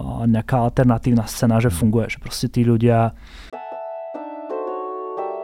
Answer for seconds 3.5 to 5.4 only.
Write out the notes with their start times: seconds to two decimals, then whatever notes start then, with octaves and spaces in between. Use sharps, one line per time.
3.53 E5 F#5 G#5 A5
3.72 E6
4.14 D4 D#4 E5
4.49 F#4 A4 C5
4.67 F#4 C#5
5.17 G3 A#4 E5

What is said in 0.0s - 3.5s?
nejaká alternatívna scéna, že funguje, že proste tí ľudia